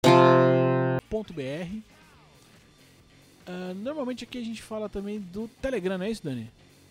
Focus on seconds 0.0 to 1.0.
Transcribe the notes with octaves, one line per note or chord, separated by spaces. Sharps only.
C3 F3 F4